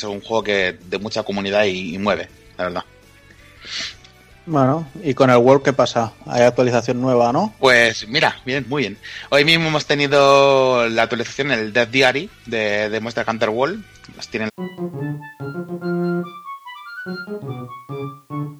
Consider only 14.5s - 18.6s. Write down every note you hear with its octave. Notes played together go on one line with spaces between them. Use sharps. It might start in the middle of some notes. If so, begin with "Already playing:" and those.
F#3 B5
F3
C#3
D3 A5
A5
C#3 F6
F3
F3
F3 F6
F6
D6
C#6
B5
D6
F6
F#6
F#3 F6
G#3
C#3
B2 D6
C#6
C#3 D6
D3 C#6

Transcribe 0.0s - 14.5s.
un juego que de mucha comunidad y, y mueve, la verdad. Bueno, y con el World, ¿qué pasa? Hay actualización nueva, ¿no? Pues mira, bien, muy bien. Hoy mismo hemos tenido la actualización, el Death Diary de, de Monster Hunter World. Nos tienen,